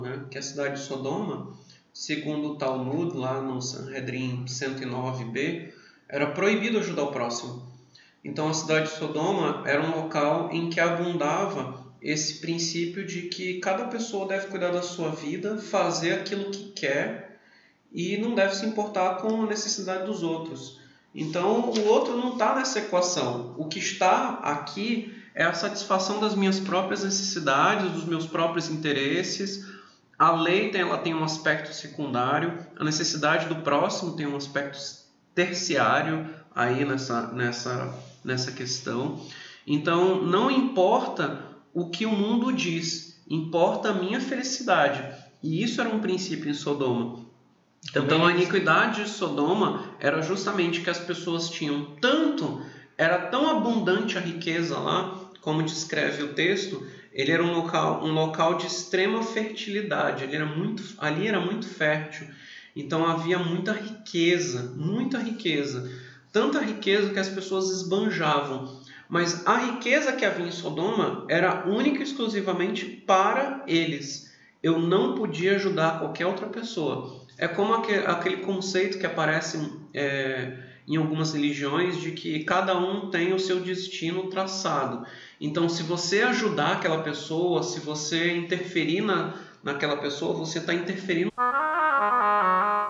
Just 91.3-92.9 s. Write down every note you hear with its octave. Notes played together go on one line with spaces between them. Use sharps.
B3
C#4
D#4
F4
D#4
C#4
G#3
B3
G#3
F#3
G#3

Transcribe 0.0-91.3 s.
né? Que a cidade de Sodoma, segundo o Talmud, lá no Sanhedrin 109b, era proibido ajudar o próximo. Então a cidade de Sodoma era um local em que abundava esse princípio de que cada pessoa deve cuidar da sua vida, fazer aquilo que quer e não deve se importar com a necessidade dos outros. Então o outro não está nessa equação. O que está aqui é a satisfação das minhas próprias necessidades, dos meus próprios interesses. A lei tem, ela tem um aspecto secundário, a necessidade do próximo tem um aspecto terciário aí nessa, nessa, nessa questão. Então, não importa o que o mundo diz, importa a minha felicidade. E isso era um princípio em Sodoma. Então, a iniquidade de Sodoma era justamente que as pessoas tinham tanto, era tão abundante a riqueza lá, como descreve o texto, ele era um local, um local de extrema fertilidade, ele era muito, ali era muito fértil. Então havia muita riqueza, muita riqueza. Tanta riqueza que as pessoas esbanjavam. Mas a riqueza que havia em Sodoma era única e exclusivamente para eles. Eu não podia ajudar qualquer outra pessoa. É como aquele, conceito que aparece é, em algumas religiões de que cada um tem o seu destino traçado. Então, se você ajudar aquela pessoa, se você interferir na, naquela pessoa, você está interferindo